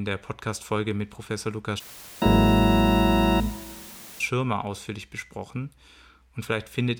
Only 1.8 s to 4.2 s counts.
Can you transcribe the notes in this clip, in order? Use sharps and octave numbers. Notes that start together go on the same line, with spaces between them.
A1 F#3 G#3 A#3 E4 A#5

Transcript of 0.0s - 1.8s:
der Podcast-Folge mit Professor Lukas